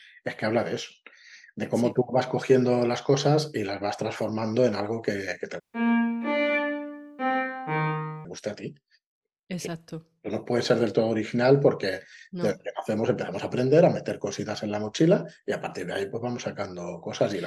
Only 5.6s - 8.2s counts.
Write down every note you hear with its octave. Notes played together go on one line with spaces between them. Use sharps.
A#3
D4
C4
D#3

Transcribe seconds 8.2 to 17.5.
guste a ti. Exacto. No puede ser del todo original porque lo que hacemos empezamos a aprender a meter cositas en la mochila y a partir de ahí pues vamos sacando cosas y la